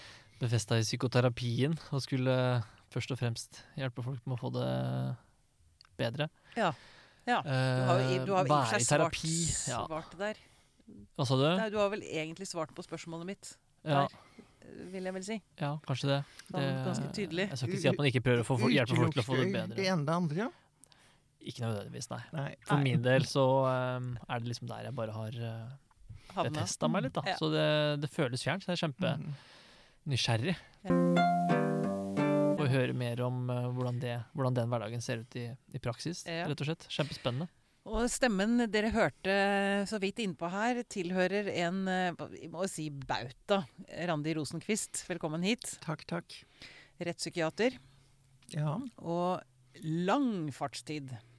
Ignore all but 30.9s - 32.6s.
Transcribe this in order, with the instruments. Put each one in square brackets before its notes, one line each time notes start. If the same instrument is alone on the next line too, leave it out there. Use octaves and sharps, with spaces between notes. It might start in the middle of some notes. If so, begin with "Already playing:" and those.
Already playing: [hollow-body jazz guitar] F3 C4
F2 F5
D#3 G3 B3
G2
D3 G3 D4